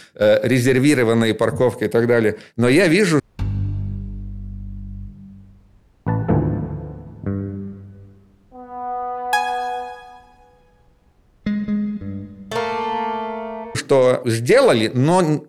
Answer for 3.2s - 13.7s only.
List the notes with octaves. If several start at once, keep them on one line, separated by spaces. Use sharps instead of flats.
G1 G2
A1 B4 A5
G#1 D2 B2 E3 F3 A4
G2
B3
G#5
G#3
G#3
G2
A3 A#3